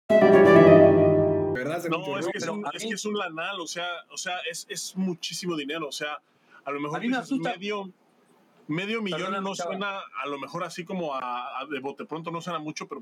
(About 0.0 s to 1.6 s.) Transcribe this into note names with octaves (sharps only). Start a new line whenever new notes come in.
G#3 E5
G3 D5
F3 C#5
E3 D5
D#3 E5
D#3 D#5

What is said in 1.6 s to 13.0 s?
verdad se No, es que es, un, es que es un lanal, o sea, o sea es, es muchísimo dinero. O sea, a lo mejor a mí me asusta. medio, Medio millón no Chava. suena a lo mejor así como a, a de bote pronto no suena mucho, pero